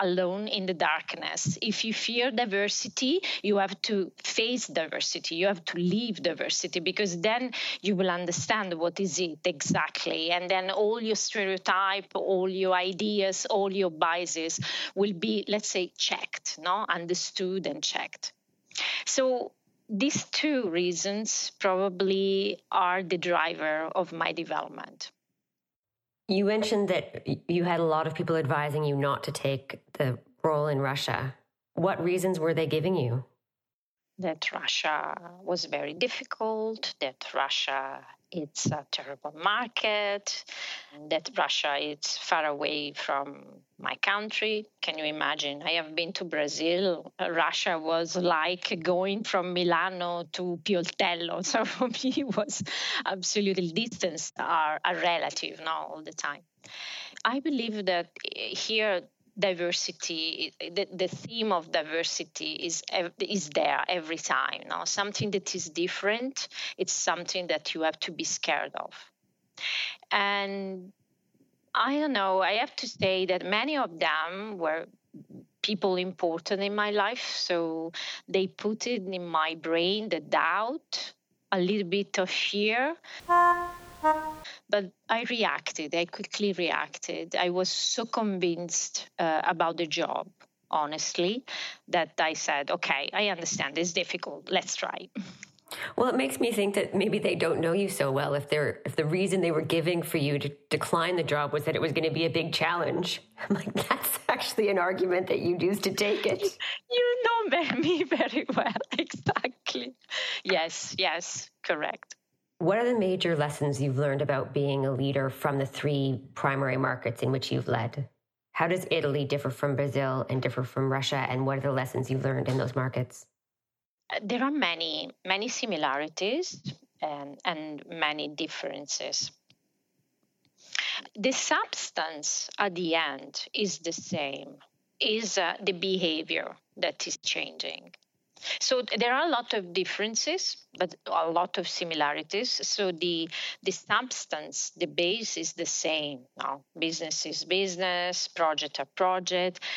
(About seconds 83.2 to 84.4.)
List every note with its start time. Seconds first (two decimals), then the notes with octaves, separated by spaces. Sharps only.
83.29 F4
84.04 D#4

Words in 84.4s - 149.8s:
but I reacted. I quickly reacted. I was so convinced uh, about the job honestly, that I said, okay, I understand it's difficult. Let's try. Well, it makes me think that maybe they don't know you so well. If they're if the reason they were giving for you to decline the job was that it was going to be a big challenge, I'm like, that's actually an argument that you'd use to take it. You know me very well, exactly. Yes, yes, correct. What are the major lessons you've learned about being a leader from the three primary markets in which you've led? How does Italy differ from Brazil and differ from Russia? And what are the lessons you've learned in those markets? There are many, many similarities and, and many differences. The substance at the end is the same, is uh, the behavior that is changing. So there are a lot of differences, but a lot of similarities. So the the substance, the base is the same. Now, business is business, project a project.